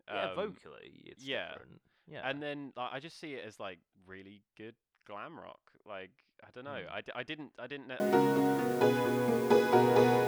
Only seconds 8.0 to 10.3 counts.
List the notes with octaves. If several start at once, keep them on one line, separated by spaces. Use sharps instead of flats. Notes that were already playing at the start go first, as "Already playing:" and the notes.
Already playing: C#3 G#3 B3 F#4
C#3 F#4 A#4
C#3
B3
B2 G#4 B4
B2
A#3
A#3 G#4 B4
B2 F#4 A#4
B2 G#4 B4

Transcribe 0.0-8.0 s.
Yeah, Um, vocally, it's yeah. different. Yeah, And then like, I just see it as like really good glam rock. Like I don't know. Hmm. I, d- I didn't I didn't know.